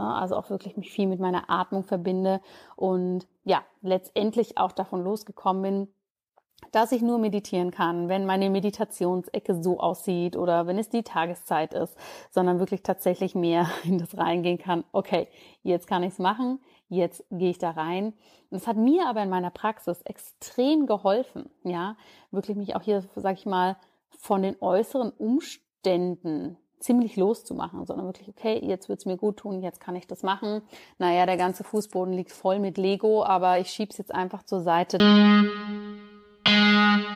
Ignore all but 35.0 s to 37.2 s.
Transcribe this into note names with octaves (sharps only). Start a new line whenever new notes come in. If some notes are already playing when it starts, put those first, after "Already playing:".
Already playing: G#3
G#3